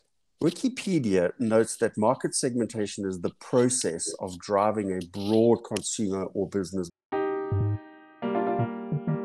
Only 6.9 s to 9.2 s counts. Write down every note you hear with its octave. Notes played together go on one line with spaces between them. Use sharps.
D#4 G4
G2
G#2
G3 A#3
D4 F4
D4 F4
A#2 G3 A#3
D3
D#3 G3 A#3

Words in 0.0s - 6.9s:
Wikipedia notes that market segmentation is the process of driving a broad consumer or business